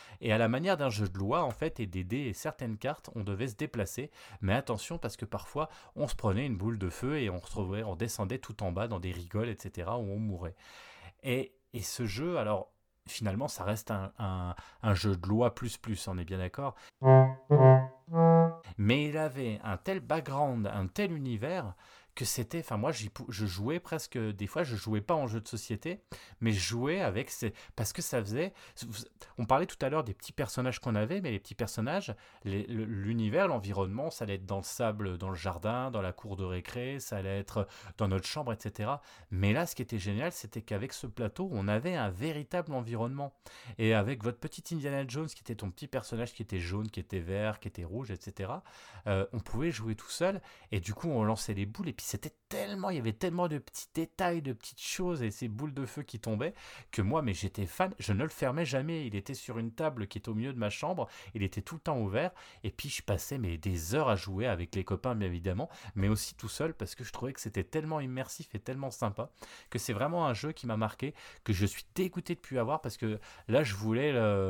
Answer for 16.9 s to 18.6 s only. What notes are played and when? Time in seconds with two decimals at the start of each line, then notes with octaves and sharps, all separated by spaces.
17.04 C3
17.51 D3
17.57 C3
18.10 E3